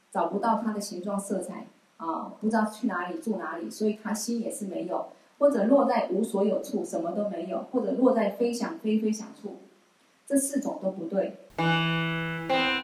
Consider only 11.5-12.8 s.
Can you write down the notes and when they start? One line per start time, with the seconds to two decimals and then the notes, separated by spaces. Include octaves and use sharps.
11.58 E3
12.49 B3 C4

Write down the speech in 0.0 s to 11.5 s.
找不到它的形状色彩啊，不知道去哪里住哪里，所以他心也是没有；或者落在无所有处，什么都没有；或者落在非想非非想处，这四种都不对。